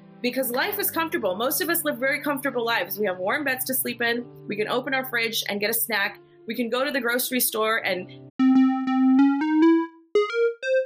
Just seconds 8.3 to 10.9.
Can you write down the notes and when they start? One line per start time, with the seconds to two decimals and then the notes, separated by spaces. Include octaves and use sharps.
8.39 C4
8.55 C4
8.87 C4
9.19 C#4
9.41 D#4
9.62 E4
10.15 G#4
10.30 A#4
10.63 C5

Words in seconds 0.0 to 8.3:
because life is comfortable. Most of us live very comfortable lives. We have warm beds to sleep in. We can open our fridge and get a snack. We can go to the grocery store and